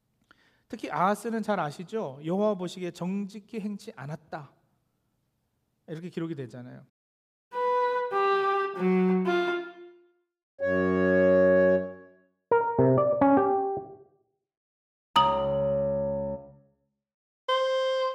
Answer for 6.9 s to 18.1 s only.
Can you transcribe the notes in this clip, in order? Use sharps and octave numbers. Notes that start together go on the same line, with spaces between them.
B4
G4
F#3
F4
F#2 C#5
A#4
C3
D5
C#4
G4
C#2 A#5 D#6 F#7
C5